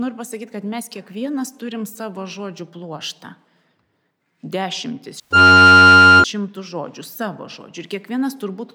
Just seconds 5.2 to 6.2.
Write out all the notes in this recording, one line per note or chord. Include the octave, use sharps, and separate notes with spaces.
F#2 F6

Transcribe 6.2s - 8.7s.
šimtų žodžių, savo žodžių. Ir kiekvienas turbūt